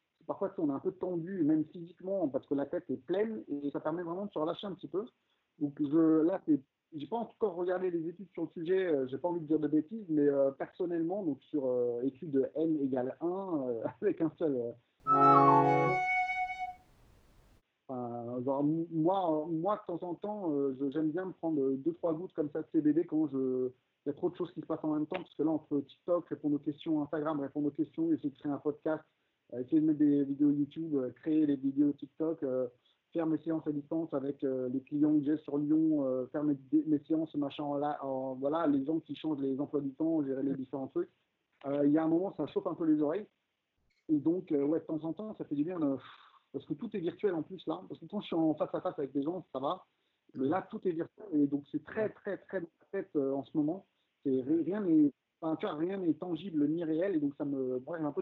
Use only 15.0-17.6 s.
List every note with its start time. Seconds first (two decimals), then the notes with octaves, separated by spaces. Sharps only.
15.06 C#3 E3 C#4 F#4 E6
15.20 E6
15.34 C#6
15.48 A5
15.62 F#5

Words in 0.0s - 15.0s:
Parfois, on est un peu tendu, même physiquement, parce que la tête est pleine, et ça permet vraiment de se relâcher un petit peu. Donc je, là, j'ai pas encore regardé les études sur le sujet, j'ai pas envie de dire de bêtises, mais personnellement, donc sur étude de n égale 1, avec un seul